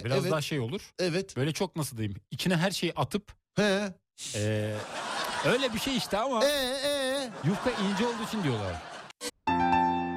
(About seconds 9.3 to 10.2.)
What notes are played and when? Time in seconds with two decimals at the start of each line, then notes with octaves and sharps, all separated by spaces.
9.47 F2 F3 C4 A5
9.60 G5
9.72 A5